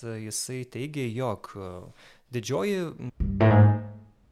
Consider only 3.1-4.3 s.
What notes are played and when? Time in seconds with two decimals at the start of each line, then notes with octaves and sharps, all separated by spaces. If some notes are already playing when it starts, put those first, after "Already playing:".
3.20 G2
3.40 A2
3.50 G#2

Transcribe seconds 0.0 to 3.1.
jisai teigė jog didžioji